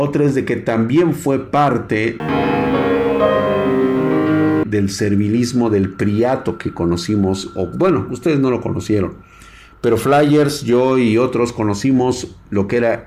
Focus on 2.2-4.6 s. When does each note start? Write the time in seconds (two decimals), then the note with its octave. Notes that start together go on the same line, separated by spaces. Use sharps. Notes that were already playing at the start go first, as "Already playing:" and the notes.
Already playing: D#2 A#4
2.28 C#2
2.43 C#2
2.59 C3
2.74 C#2 A#4 C#5
2.89 C#2
3.04 G#3
3.19 G1 C5 D#5
3.34 G3
3.50 G3
3.65 C3
3.81 C3
3.96 D#3
4.11 G#2
4.26 D#3
4.41 G3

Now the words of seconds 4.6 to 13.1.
del servilismo del priato que conocimos, o bueno, ustedes no lo conocieron, pero Flyers, yo y otros conocimos lo que era